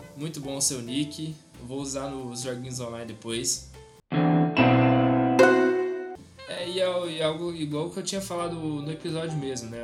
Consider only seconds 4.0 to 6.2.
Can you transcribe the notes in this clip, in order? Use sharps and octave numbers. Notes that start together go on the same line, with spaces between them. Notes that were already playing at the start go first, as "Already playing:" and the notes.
E2 D3 C4
B1 B3 C4 E4 E7
F#4 C5 F#5